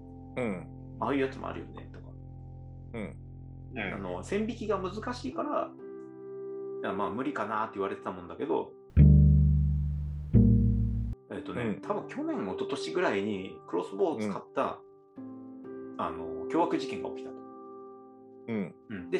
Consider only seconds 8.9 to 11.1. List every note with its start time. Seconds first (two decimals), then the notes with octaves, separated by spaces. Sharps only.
8.97 D2 D3 G3
10.33 A#1 A2 G3 A#3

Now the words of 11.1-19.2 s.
えっ、とね、うん多分去年、一昨年ぐらいにクロスボウを使った、あの凶悪事件が起きたと、うん。うんで。